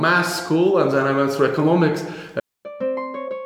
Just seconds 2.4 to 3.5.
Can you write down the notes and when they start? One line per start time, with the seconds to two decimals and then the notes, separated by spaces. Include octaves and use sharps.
2.65 D5
2.80 C4
2.97 C6
3.14 C#5
3.31 C#5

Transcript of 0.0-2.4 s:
math school and then I went through economics uh,